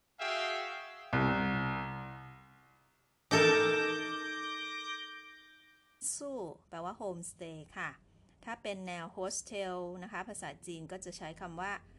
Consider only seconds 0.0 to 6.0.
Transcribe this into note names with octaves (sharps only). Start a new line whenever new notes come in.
F#4 G#4 E5 F5 G5
C2
D#4 A4 A#4 D6 G6 A#6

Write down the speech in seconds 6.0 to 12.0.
宿แปลว่าโฮมสเตย์ค่ะถ้าเป็นแนวโฮสเทลนะคะ ภาษาจีนก็จะใช้คำว่า